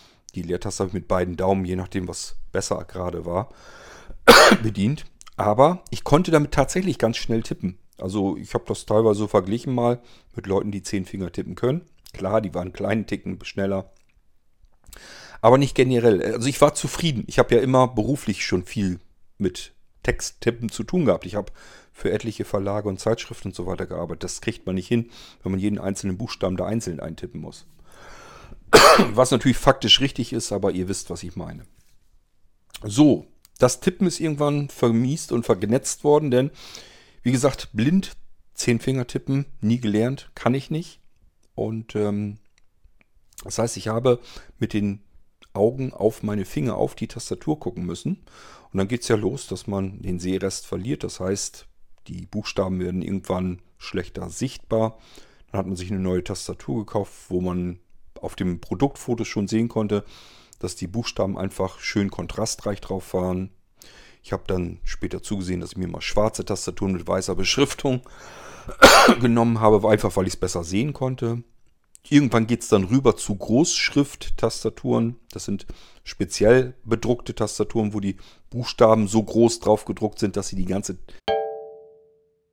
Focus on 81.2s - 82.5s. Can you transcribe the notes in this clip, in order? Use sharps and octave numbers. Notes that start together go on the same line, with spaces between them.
A4 D5 E5 G5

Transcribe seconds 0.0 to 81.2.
die Leertaste habe ich mit beiden Daumen, je nachdem, was besser gerade war, bedient. Aber ich konnte damit tatsächlich ganz schnell tippen. Also ich habe das teilweise so verglichen mal mit Leuten, die zehn Finger tippen können. Klar, die waren kleinen Ticken schneller. Aber nicht generell. Also ich war zufrieden. Ich habe ja immer beruflich schon viel mit Texttippen zu tun gehabt. Ich habe für etliche Verlage und Zeitschriften und so weiter gearbeitet. Das kriegt man nicht hin, wenn man jeden einzelnen Buchstaben da einzeln eintippen muss. Was natürlich faktisch richtig ist, aber ihr wisst, was ich meine. So, das Tippen ist irgendwann vermiest und vergnetzt worden, denn wie gesagt, blind, zehn Finger tippen, nie gelernt, kann ich nicht. Und ähm, das heißt, ich habe mit den Augen auf meine Finger auf die Tastatur gucken müssen. Und dann geht es ja los, dass man den Sehrest verliert. Das heißt, die Buchstaben werden irgendwann schlechter sichtbar. Dann hat man sich eine neue Tastatur gekauft, wo man auf dem Produktfoto schon sehen konnte, dass die Buchstaben einfach schön kontrastreich drauf waren. Ich habe dann später zugesehen, dass ich mir mal schwarze Tastaturen mit weißer Beschriftung genommen habe, einfach weil ich es besser sehen konnte. Irgendwann geht es dann rüber zu Großschrift-Tastaturen. Das sind speziell bedruckte Tastaturen, wo die Buchstaben so groß drauf gedruckt sind, dass sie die ganze,